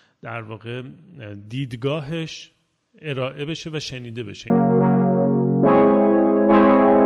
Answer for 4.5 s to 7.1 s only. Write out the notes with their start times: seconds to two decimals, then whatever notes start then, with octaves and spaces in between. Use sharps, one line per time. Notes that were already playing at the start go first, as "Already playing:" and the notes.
Already playing: C#3 F#3 A#3
4.78 C#3 F#3 A#3
5.62 G#3 C4 E4 G#4 C#5
6.48 G#3 C4 E4 G#4 C#5